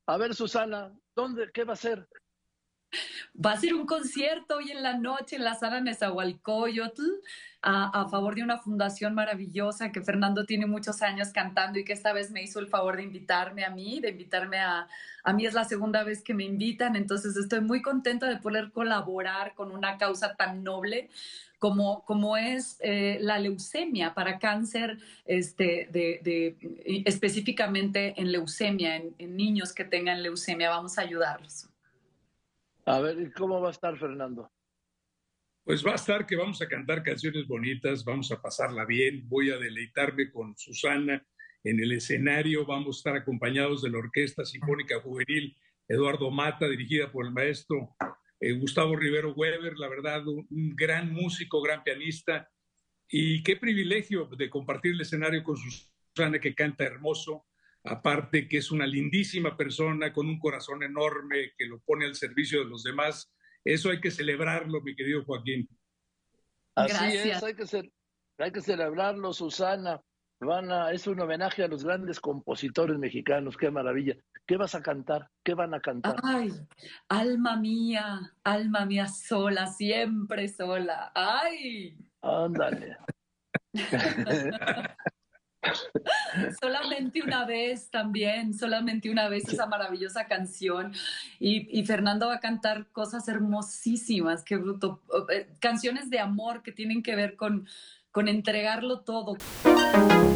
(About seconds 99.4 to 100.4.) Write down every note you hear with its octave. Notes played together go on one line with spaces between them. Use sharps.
B3 D#4 F4 D5
A#5 G6
G3 G#3 D#4
F3 F4 G#4 B4
C#2